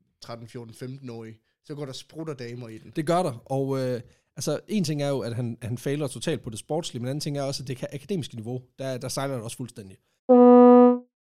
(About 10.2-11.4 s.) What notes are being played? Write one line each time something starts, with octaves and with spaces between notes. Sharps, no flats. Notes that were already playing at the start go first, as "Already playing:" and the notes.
B3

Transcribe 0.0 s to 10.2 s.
13, 14, 15-årige, så går der sprutter damer i den. Det gør der, og øh, altså, en ting er jo, at han, han fejler totalt på det sportslige, men en anden ting er også, at det ka- akademiske niveau, der, der sejler det også fuldstændig.